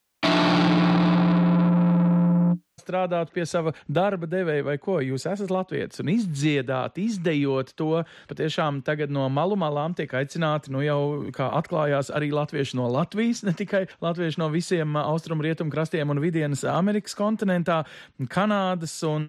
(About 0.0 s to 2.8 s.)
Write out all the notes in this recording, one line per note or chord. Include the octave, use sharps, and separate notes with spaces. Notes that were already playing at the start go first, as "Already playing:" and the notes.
F3 D4 D#4 E5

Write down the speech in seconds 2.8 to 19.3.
strādātu pie sava darba devēja, vai ko. Jūs esat latvietis un izdziedāt, izdejot to. Patiešām tagad no malu malām tiek aicināti, nu jau kā atklājās arī latvieši no Latvijas, ne tikai latvieši no visiem austrumu rietumu krastiem un vidienas Amerikas kontinentā, Kanādas un,